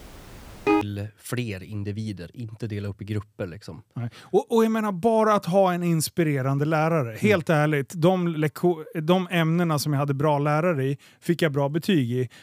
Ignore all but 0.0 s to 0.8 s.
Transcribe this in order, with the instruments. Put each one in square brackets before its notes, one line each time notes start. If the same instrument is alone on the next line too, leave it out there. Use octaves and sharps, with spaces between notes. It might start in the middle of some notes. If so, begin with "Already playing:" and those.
[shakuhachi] D#4 [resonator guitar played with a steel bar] G#4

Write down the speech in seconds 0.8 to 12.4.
Till fler individer, inte dela upp i grupper liksom. Och, och jag menar bara att ha en inspirerande lärare. Helt ärligt, de, de ämnena som jag hade bra lärare i fick jag bra betyg i.